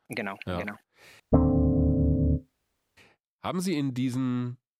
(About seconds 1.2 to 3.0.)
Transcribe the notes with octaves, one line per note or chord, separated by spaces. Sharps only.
D1 D#2 D3 C4